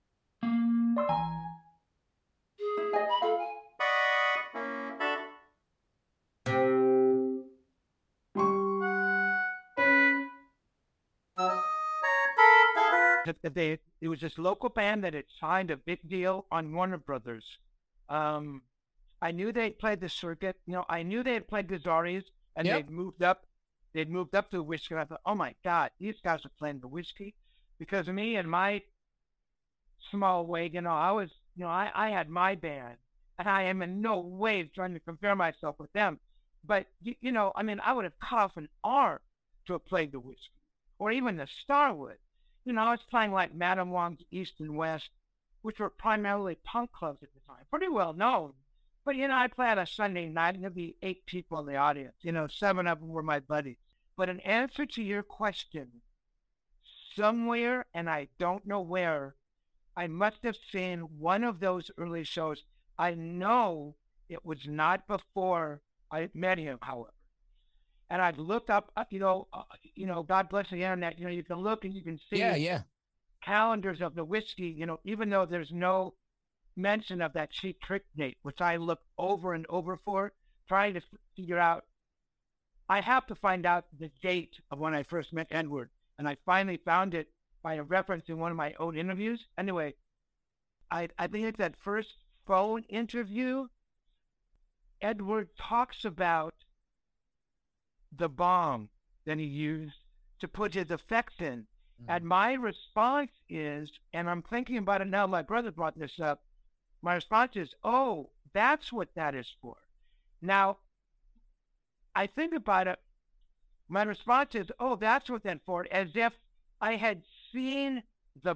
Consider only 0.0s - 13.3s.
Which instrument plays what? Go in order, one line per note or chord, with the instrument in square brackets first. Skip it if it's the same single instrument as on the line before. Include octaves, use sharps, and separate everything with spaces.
[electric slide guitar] A#3
[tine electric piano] D5 C6 E6
[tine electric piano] A#1 E3 A#5 [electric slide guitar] G#5
[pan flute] G#4
[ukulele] E4
D#5 G#5
[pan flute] B5
[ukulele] F4 F5 [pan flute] A4
[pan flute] G#5
[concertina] D5 D#5 F#5 B5 C#6 D#6
A#3 C#4 E4
D4 F#4 A4 E5 A5 B5
[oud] C3
[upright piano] G3 C6 C#6
[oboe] F#5
[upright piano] C#4 [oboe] B4
[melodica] F#3 E6
D#5
C#5 A#5
A4 A#4 B5
E4 G#4 A4 F5
F4 B4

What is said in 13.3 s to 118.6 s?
that they it was this local band that had signed a big deal on Warner Brothers. Um, I knew they played the circuit. You know, I knew they had played Gazzarri's and Yep. they'd moved up. They'd moved up to the whiskey. I thought, oh my God, these guys are playing the whiskey. Because me and my small way, you know, I was, you know, I, I had my band and I am in no way trying to compare myself with them. But, you, you know, I mean, I would have cut off an arm to have played the whiskey or even the Starwood. You know, I was playing like Madame Wong's East and West, which were primarily punk clubs at the time, pretty well known. But, you know, I play on a Sunday night and there'd be eight people in the audience. You know, seven of them were my buddies. But in answer to your question, somewhere, and I don't know where, I must have seen one of those early shows. I know it was not before I met him, however. And I've looked up, uh, you know, uh, you know, God bless the internet. You know, you can look and you can see Yeah, yeah. calendars of the whiskey. You know, even though there's no mention of that cheap trick date, which I looked over and over for, trying to figure out. I have to find out the date of when I first met Edward, and I finally found it by a reference in one of my own interviews. Anyway, I I think it's that first phone interview. Edward talks about the bomb that he used to put his effects in. Mm. And my response is, and I'm thinking about it now, my brother brought this up. My response is, oh, that's what that is for. Now, I think about it. My response is, oh, that's what that's for, as if I had seen the